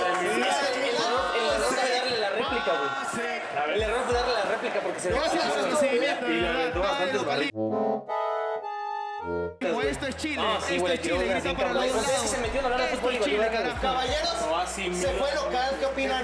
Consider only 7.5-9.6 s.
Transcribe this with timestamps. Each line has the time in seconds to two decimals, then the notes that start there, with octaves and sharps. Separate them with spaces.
7.52 A2
7.69 C#3 G#3 A3 B3 C4
8.08 G#4 A4 B4 D#5 E5 F#5
8.62 G#4 A5
9.20 F2 A#4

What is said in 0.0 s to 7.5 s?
milagro. El error fue darle la réplica, güey. El error fue darle la réplica porque se Gracias por seguimiento, Y le aventó bastantes